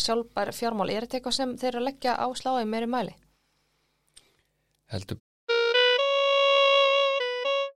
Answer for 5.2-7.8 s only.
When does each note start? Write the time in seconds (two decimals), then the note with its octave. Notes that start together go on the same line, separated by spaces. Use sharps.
5.50 A#4
5.74 B4
5.99 C#5
7.20 B4
7.45 C#5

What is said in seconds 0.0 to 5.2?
sjálfbæra fjármál? Er þetta eitthvað sem þeir eru að leggja á sláði meiri mæli? Heldur